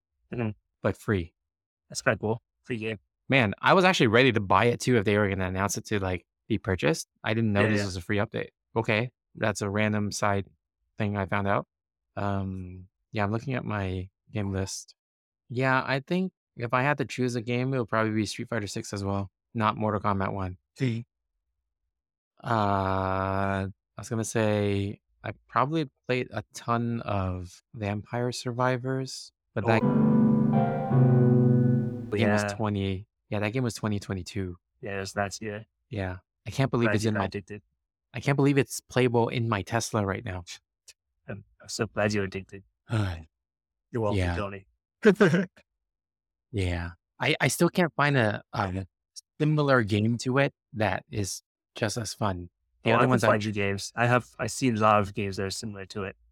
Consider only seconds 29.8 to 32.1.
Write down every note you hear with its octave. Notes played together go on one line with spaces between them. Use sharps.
B1 D3 G3 A3 B3 B4
A#4 C5 D5 F5 G5
A2 C3 B3 F#4